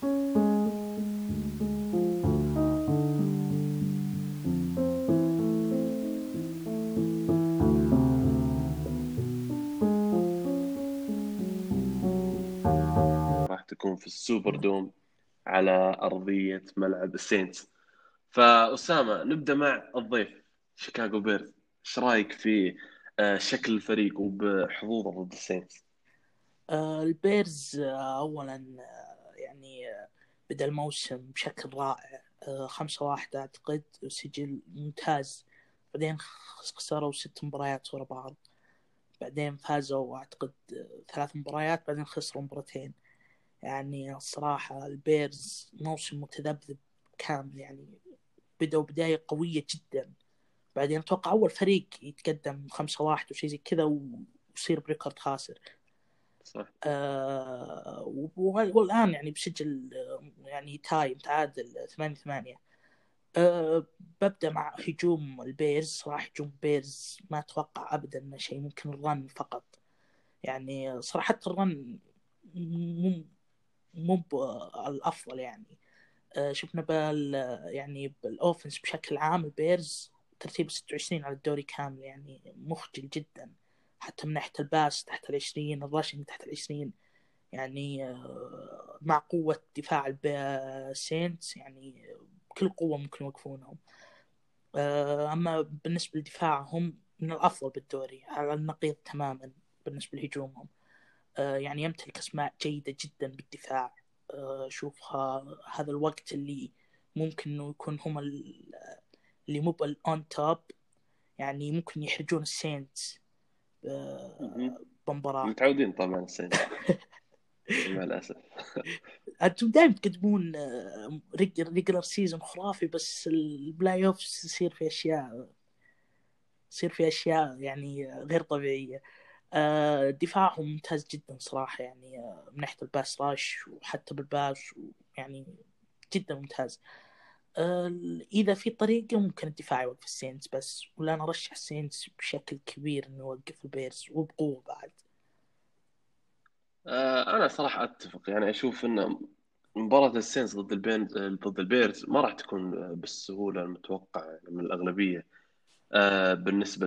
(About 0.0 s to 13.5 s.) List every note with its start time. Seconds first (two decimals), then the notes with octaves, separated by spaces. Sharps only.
0.02 C#4
0.35 G#3
0.66 G#3
0.97 G#3
1.29 D2
1.60 G#3
1.93 F3
2.23 D2
2.56 D#4
2.87 D3
3.19 G3
3.50 D3
3.81 G3
4.13 D3
4.44 F2
4.77 C4
5.08 E3
5.39 A3
5.71 C4
6.02 D#4
6.34 E3
6.66 A3
6.96 E3
7.28 E3
7.60 D2
7.92 C3
8.23 D2
8.55 D#3
8.86 B3
9.17 B2
9.50 D4
9.81 G#3
10.12 F3
10.44 C#4
10.76 C#4
11.08 G#3
11.39 F#3
11.70 C2
12.02 F#3
12.33 F#3
12.64 D#2
12.96 D#2
13.28 D3